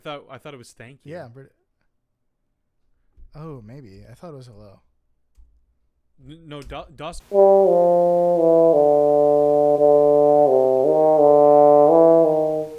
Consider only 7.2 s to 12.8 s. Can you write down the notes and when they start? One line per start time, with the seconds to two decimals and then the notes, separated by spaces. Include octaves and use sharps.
7.33 G3
7.68 F3
8.39 E3
8.73 D3
9.78 D3
10.48 C3
10.85 D#3
11.19 D3
11.90 E3
12.25 D#3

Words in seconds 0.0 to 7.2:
thought I thought it was thank you. yeah. Brit- oh, maybe. I thought it was hello. No, do, Das